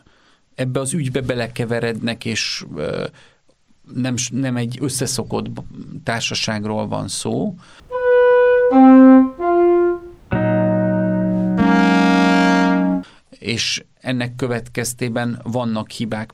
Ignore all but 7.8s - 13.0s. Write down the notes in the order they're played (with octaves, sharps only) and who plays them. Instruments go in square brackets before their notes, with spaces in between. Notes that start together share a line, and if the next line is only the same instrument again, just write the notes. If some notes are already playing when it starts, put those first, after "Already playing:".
[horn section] B4
C4
F4
[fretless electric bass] A#2 [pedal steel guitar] F#3 D#4
[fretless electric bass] G#3 [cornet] A#3 [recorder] C#4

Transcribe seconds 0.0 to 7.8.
ebbe az ügybe belekeverednek, és nem, nem egy összeszokott társaságról van szó,